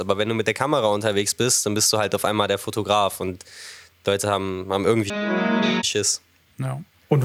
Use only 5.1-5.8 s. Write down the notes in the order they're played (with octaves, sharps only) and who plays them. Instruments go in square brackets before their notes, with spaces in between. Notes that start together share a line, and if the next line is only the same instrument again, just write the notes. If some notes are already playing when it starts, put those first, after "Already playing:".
Already playing: [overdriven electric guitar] G#3
[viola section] F#3 A#3 E4
[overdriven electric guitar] G#3
F#3